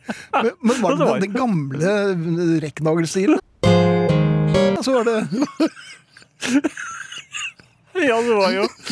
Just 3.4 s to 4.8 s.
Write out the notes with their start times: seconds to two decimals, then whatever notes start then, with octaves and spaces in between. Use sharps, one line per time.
3.64 G#2 F3 G#3 C5
4.09 D#2 D#3 G#3
4.54 C3 G3 A#3 C#5